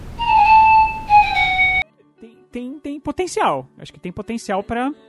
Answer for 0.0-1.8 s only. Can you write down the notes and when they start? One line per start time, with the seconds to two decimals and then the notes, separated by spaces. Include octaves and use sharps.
0.18 A#5
0.26 A5
0.35 G#5
0.43 A5
1.08 G#5
1.21 G5
1.34 F#5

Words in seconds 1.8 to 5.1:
tem, tem, tem potencial. Acho que tem potencial pra